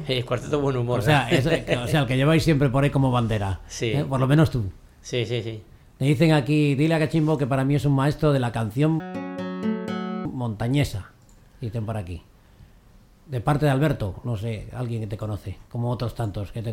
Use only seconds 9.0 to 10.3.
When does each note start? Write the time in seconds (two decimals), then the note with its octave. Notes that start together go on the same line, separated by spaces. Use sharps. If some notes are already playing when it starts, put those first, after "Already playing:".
Already playing: F#3
9.14 C#4
9.38 F#3
9.63 A3
9.88 F#3